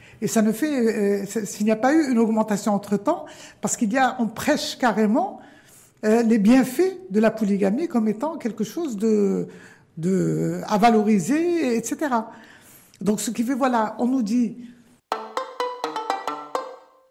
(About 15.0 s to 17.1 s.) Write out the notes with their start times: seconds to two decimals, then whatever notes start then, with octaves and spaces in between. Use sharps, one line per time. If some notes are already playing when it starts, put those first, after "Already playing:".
15.12 A3
15.37 C5
15.60 B4
15.84 D#3
15.96 A4
16.10 G4
16.27 D3
16.55 C5